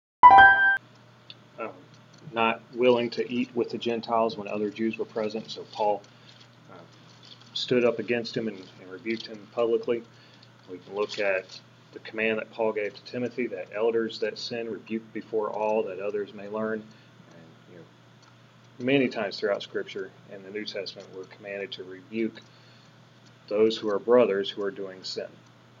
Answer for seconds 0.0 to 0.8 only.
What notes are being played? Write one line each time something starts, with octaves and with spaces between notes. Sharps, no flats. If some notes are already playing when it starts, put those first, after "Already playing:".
B5
G5
G6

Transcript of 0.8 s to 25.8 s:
um, not willing to eat with the Gentiles when other Jews were present. So Paul uh, stood up against him and, and rebuked him publicly. We can look at the command that Paul gave to Timothy that elders that sin rebuke before all that others may learn. Many times throughout Scripture and the New Testament, we're commanded to rebuke those who are brothers who are doing sin.